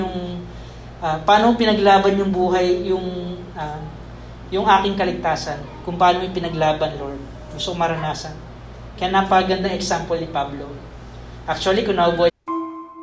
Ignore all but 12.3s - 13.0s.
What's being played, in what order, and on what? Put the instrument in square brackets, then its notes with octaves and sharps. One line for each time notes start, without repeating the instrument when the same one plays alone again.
[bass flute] E4 [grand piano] C6